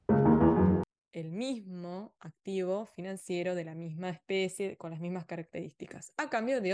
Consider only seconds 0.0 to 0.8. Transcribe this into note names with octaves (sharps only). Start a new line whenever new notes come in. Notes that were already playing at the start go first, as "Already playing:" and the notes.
C#2 C#3
D#2 D#3
E2 E3
F#2 F#3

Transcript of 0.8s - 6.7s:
el mismo activo financiero de la misma especie, con las mismas características, a cambio de